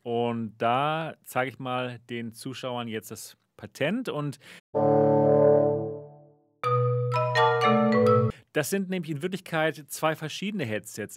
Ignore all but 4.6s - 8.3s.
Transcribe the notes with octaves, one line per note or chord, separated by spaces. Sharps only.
A2 D3
B2 D#6
D#5 B5 E6
A#4 D#5 F#5 A5 D6 F6
C3 A3 A4 D5 F#5 D6
A2 B4
B2 E6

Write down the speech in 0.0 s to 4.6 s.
Und da zeige ich mal den Zuschauern jetzt das Patent und